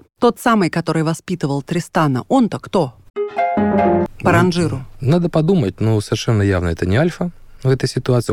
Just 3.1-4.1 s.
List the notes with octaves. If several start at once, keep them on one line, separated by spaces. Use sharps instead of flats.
G#4
C5 F5 G#5
G#3 G#4
G3
C5 F5 G#5
F3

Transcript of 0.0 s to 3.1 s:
тот самый, который воспитывал Тристана, он-то кто?